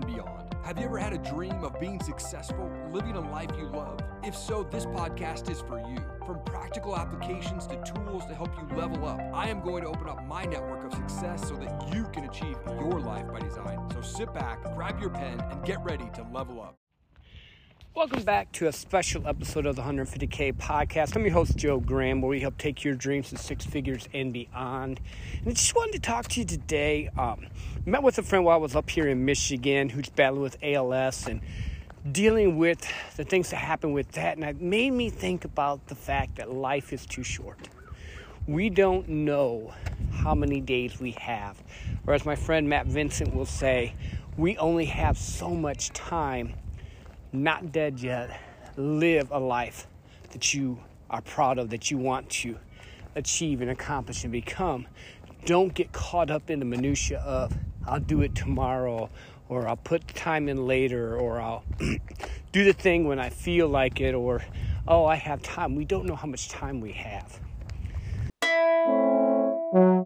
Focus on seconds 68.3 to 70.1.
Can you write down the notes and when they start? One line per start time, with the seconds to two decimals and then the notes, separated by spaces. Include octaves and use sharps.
68.42 E4
68.86 A3 C4 C#4
69.73 F#3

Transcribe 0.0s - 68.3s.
beyond. Have you ever had a dream of being successful, living a life you love? If so, this podcast is for you. From practical applications to tools to help you level up, I am going to open up my network of success so that you can achieve your life by design. So sit back, grab your pen, and get ready to level up. Welcome back to a special episode of the 150K podcast. I'm your host, Joe Graham, where we help take your dreams to six figures and beyond. And I just wanted to talk to you today. Um, met with a friend while I was up here in Michigan who's battling with ALS and dealing with the things that happen with that. And it made me think about the fact that life is too short. We don't know how many days we have. Or as my friend Matt Vincent will say, we only have so much time not dead yet, live a life that you are proud of, that you want to achieve and accomplish and become. Don't get caught up in the minutia of I'll do it tomorrow or I'll put time in later or I'll do the thing when I feel like it or oh, I have time. We don't know how much time we have.